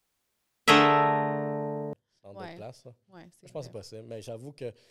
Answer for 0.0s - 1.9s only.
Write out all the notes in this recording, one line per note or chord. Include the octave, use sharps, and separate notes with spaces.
D3 A3 G#4 A#4 E5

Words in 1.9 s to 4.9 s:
dans d'autres places. Ouais, je pense que c'est possible. Mais j'avoue que